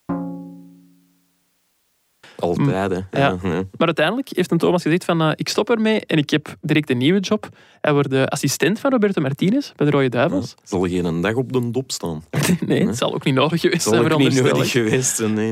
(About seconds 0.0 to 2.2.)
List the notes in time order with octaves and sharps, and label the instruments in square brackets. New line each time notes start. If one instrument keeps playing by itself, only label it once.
[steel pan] F3 C#4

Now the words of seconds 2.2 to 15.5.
Altijd, hè. Ja. Maar uiteindelijk heeft een Thomas gezegd van ik stop ermee en ik heb direct een nieuwe job. Hij wordt de assistent van Roberto Martinez bij de Rode Duivels. Zal geen dag op de dop staan. Nee, het zal ook niet nodig geweest Zal zijn, ook niet nodig geweest zijn, nee,